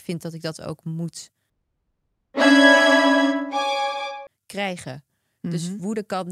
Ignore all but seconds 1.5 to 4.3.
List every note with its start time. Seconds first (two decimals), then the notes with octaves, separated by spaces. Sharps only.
2.37 C#4 D4 E5 B5 G#6
3.52 C#5 G#5 D6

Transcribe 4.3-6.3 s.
krijgen. Dus woede kan